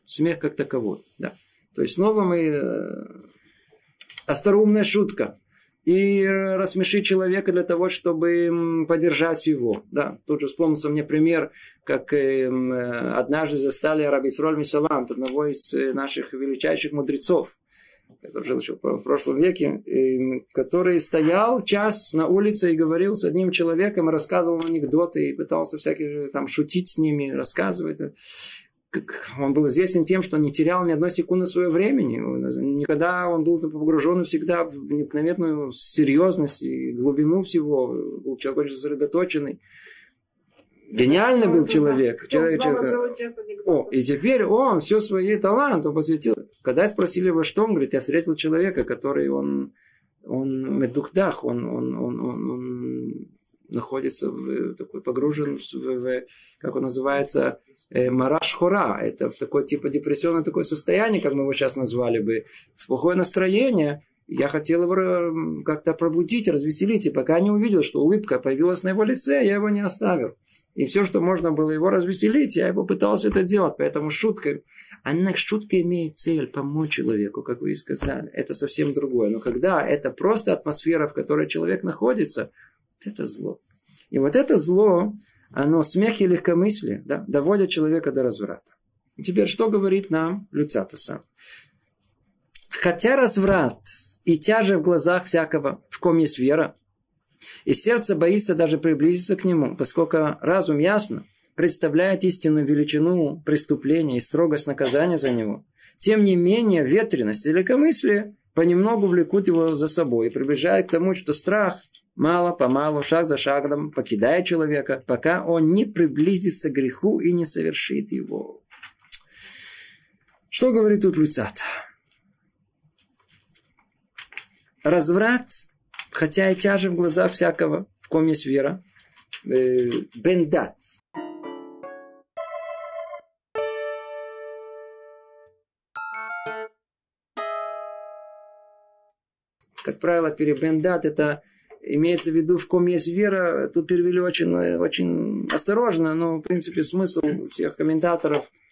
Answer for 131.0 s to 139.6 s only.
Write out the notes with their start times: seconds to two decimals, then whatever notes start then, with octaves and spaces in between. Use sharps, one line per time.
131.14 D4 D#4 F4 F5 A#5 B5
131.43 C#4 F4 A4 D5 B5 D6
131.83 C#5 F#5
132.37 D5 E5 F5 C6
133.55 A4 D5
135.96 A5 E6 F6
136.14 A3 C#7
136.29 F5
136.46 A3
137.37 G#4 D#5 E5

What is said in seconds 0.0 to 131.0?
Смех как таковой. Да. То есть снова мы... Э, остроумная шутка и рассмешить человека для того, чтобы поддержать его. Да, тут же вспомнился мне пример, как эм, однажды застали Раби Сроль Мисалант, одного из э, наших величайших мудрецов. который жил еще в прошлом веке, который стоял час на улице и говорил с одним человеком, рассказывал анекдоты и пытался всякие там шутить с ними, рассказывать. Он был известен тем, что не терял ни одной секунды своего времени. Никогда он был погружен всегда в необыкновенную серьезность и глубину всего. Был человек очень сосредоточенный. Гениальный был человек. человек, человек. О, и теперь он все свои таланты посвятил. Когда спросили его, что он говорит, я встретил человека, который он, он медухдах, он, он, он, он, он находится в, такой погружен в, в, как он называется, э, мараш хора. Это в такое типа депрессионное такое состояние, как мы его сейчас назвали бы, в плохое настроение. Я хотел его как-то пробудить, развеселить, и пока не увидел, что улыбка появилась на его лице, я его не оставил. И все, что можно было его развеселить, я его пытался это делать. Поэтому шутка, она шутка имеет цель помочь человеку, как вы и сказали. Это совсем другое. Но когда это просто атмосфера, в которой человек находится, это зло. И вот это зло, оно смех и легкомыслие, да, доводит человека до разврата. Теперь что говорит нам Люцата сам? Хотя разврат и тяжесть в глазах всякого, в ком есть вера, и сердце боится даже приблизиться к нему, поскольку разум ясно представляет истинную величину преступления и строгость наказания за него. Тем не менее, ветренность и легкомыслие понемногу влекут его за собой и приближают к тому, что страх мало-помалу, шаг за шагом покидает человека, пока он не приблизится к греху и не совершит его. Что говорит тут Люцат? Разврат хотя и тяжем в глазах всякого, в ком есть вера. Э, бендат.